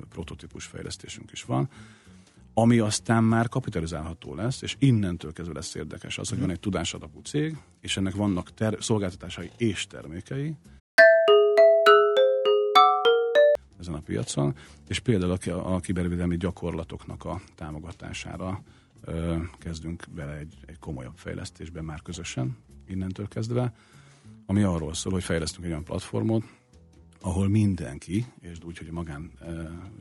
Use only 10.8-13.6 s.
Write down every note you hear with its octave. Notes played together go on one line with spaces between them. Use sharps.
E5 G6 A6
G#4
E5
G#4 E6 F#6
C5
G#4
F#5 D6 E6
A#4
D5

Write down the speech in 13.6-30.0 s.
ezen a piacon, és például a, a kibervédelmi gyakorlatoknak a támogatására ö, kezdünk bele egy, egy komolyabb fejlesztésbe már közösen, innentől kezdve, ami arról szól, hogy fejlesztünk egy olyan platformot, ahol mindenki, és úgy, hogy a magán e,